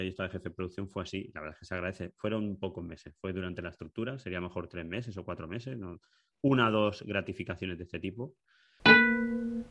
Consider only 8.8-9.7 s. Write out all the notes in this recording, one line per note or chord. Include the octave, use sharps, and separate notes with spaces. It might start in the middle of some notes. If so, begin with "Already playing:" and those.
A#3 B4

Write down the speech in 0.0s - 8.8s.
yo estaba de jefe de producción, fue así. La verdad es que se agradece. Fueron pocos meses. Fue durante la estructura, sería mejor tres meses o cuatro meses. ¿no? Una o dos gratificaciones de este tipo.